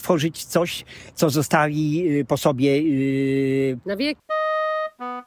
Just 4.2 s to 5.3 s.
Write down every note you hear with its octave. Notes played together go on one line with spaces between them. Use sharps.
D#5
B3